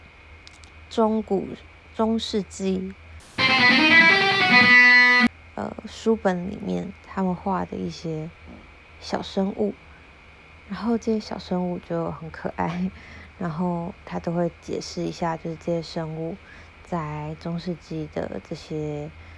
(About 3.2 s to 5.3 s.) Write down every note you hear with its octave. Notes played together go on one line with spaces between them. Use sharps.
C4
C4
B3
C4
D#4
E4
E4
G4
G4
G4
F#4
B3
B3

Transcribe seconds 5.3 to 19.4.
呃书本里面他们画的一些小生物，然后这些小生物就很可爱，然后他都会解释一下，就是这些生物在中世纪的这些